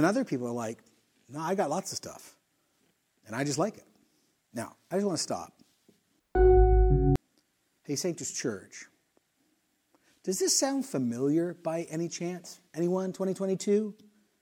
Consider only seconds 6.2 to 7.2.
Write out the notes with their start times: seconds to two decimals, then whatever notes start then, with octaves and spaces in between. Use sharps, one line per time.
6.35 G#1 F#4 F#5
6.54 G#1
6.73 G#1
6.91 C#3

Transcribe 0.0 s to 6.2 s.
other people are like, No, I got lots of stuff. And I just like it. Now, I just want to stop.